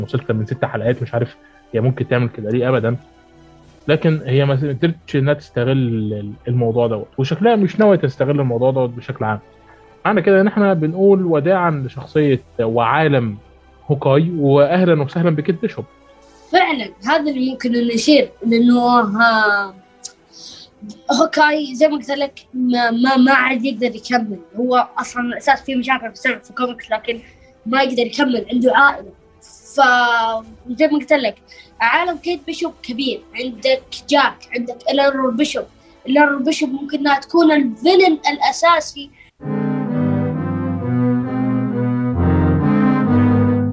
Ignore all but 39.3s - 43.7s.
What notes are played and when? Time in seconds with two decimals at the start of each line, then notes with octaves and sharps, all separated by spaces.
39.43 D3 G#3 C4
39.89 G#2 D#3 G3 B3
40.33 G2 F3 C4
40.80 B2 B3
41.24 B2 G#3 C4
41.69 B2 B3
42.15 F2 C3 D#3
42.60 D3 G#3 C4
43.05 G#2 D#3 B3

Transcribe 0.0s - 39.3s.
مسلسل من ست حلقات مش عارف هي ممكن تعمل كده ليه ابدا. لكن هي ما قدرتش إنها تستغل الموضوع دوت وشكلها مش ناوية تستغل الموضوع دوت بشكل عام. معنى كده إن إحنا بنقول وداعا لشخصية وعالم Hawkeye واهلا وسهلا بكيت بيشوب. فعلا هذا اللي ممكن يصير لأنه ها Hawkeye زي ما قلت لك ما ما, ما عاد يقدر يكمل. هو أصلا الاساس في مشاكل بسبب في كوميكس لكن ما يقدر يكمل عنده عائلة. ف زي ما قلت لك عالم كيت بيشوب كبير. عندك جاك عندك الانور بيشوب. الانور بيشوب ممكن إنها تكون ال villain الأساسي